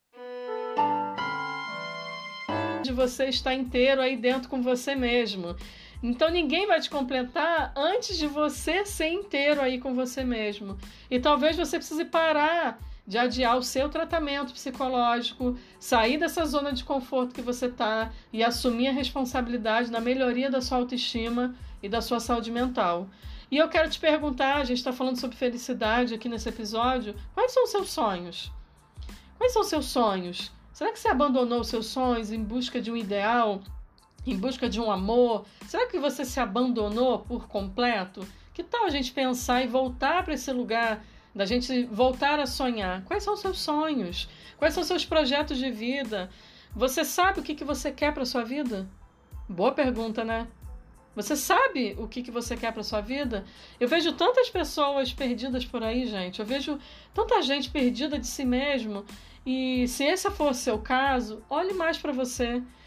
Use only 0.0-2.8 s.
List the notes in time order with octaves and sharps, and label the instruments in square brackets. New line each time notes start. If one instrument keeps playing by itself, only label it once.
[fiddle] B3
[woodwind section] A4
[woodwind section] A#2 G3 [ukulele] D4 A5 A#5
[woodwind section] D3 C4 C#4 [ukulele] B5 [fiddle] C6 [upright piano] F6
[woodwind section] E3 G3 A3
[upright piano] G#2 E4 [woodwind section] G4 A#4 C#5 [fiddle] E5 A5 [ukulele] B5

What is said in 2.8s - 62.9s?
de você estar inteiro aí dentro com você mesmo. Então ninguém vai te completar antes de você ser inteiro aí com você mesmo. E talvez você precise parar de adiar o seu tratamento psicológico, sair dessa zona de conforto que você está e assumir a responsabilidade na melhoria da sua autoestima e da sua saúde mental. E eu quero te perguntar, a gente está falando sobre felicidade aqui nesse episódio, quais são os seus sonhos? Quais são os seus sonhos? Será que você abandonou os seus sonhos em busca de um ideal, em busca de um amor? Será que você se abandonou por completo? Que tal a gente pensar e voltar para esse lugar da gente voltar a sonhar. Quais são os seus sonhos? Quais são os seus projetos de vida? Você sabe o que, que você quer para sua vida? Boa pergunta, né? Você sabe o que, que você quer para sua vida? Eu vejo tantas pessoas perdidas por aí, gente. Eu vejo tanta gente perdida de si mesmo. E se esse for o seu caso, olhe mais para você.